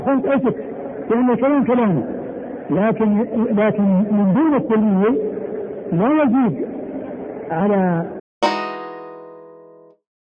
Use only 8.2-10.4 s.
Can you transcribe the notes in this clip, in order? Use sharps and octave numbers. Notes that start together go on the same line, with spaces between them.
E3 G#3 D#4 F#4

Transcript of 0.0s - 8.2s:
خمس أو ست. لأن الكلام كلامه. لكن لكن من دون التلميذ لا يزيد على